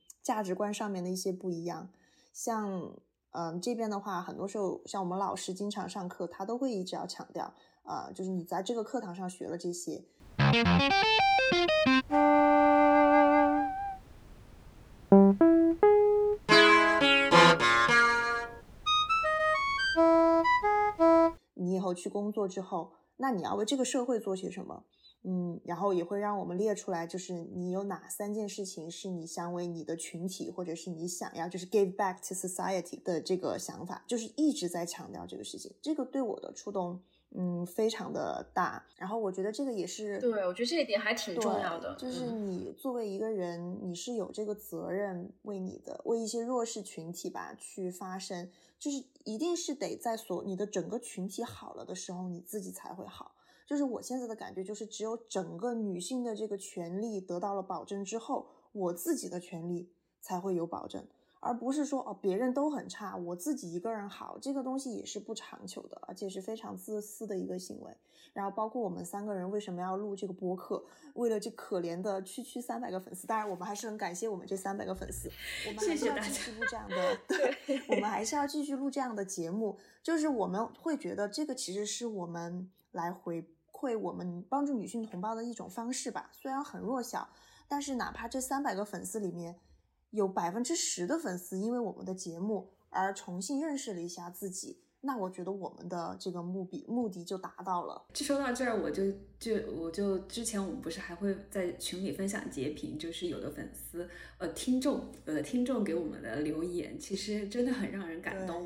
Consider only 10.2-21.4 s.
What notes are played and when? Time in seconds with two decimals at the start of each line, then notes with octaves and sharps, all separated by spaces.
10.39 C#2
10.53 A#3
10.65 F2
10.79 C#4
10.90 G4
11.03 A4
11.20 G5
11.39 C5
11.52 F4
11.69 D#5
11.87 C4
12.11 D4 G5
15.12 G3
15.41 E4
15.83 G#4
16.49 G#3 E4
17.01 C#4
17.31 E2 E3 F3
17.60 A#2
17.88 A#3
18.87 D#6
19.09 E6
19.24 D#5
19.39 D#5
19.54 C#6
19.78 G6
19.96 E4
20.44 B5
20.63 G#4
20.99 E4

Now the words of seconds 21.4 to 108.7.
你以后去工作之后，那你要为这个社会做些什么？嗯，然后也会让我们列出来，就是你有哪三件事情是你想为你的群体，或者是你想要就是 give back to society 的这个想法，就是一直在强调这个事情。这个对我的触动，嗯，非常的大。然后我觉得这个也是，对我觉得这一点还挺重要的，就是你作为一个人，你是有这个责任为你的为一些弱势群体吧去发声，就是一定是得在所你的整个群体好了的时候，你自己才会好。就是我现在的感觉，就是只有整个女性的这个权利得到了保证之后，我自己的权利才会有保证，而不是说哦别人都很差，我自己一个人好，这个东西也是不长久的，而且是非常自私的一个行为。然后包括我们三个人为什么要录这个播客，为了这可怜的区区三百个粉丝，当然我们还是很感谢我们这三百个粉丝，我们还是要继续录这样的， 对，我们还是要继续录这样的节目，就是我们会觉得这个其实是我们来回。会我们帮助女性同胞的一种方式吧，虽然很弱小，但是哪怕这三百个粉丝里面有百分之十的粉丝因为我们的节目而重新认识了一下自己，那我觉得我们的这个目的目的就达到了。就说到这儿，我就就我就之前我们不是还会在群里分享截屏，就是有的粉丝呃听众有的听众给我们的留言，其实真的很让人感动。